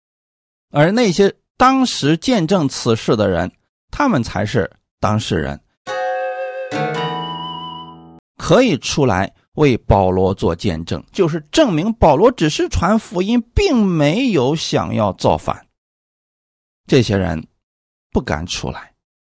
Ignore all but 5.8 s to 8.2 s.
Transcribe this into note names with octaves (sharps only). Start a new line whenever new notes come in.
F#4 G#4 C5
D3 D#3 A3
E2 A#5 B5